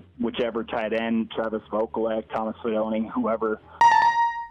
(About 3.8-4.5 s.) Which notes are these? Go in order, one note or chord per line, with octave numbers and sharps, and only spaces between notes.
A#5
A5
A#5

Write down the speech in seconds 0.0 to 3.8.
whichever tight end, Travis Vokolek, Thomas Fidone, whoever,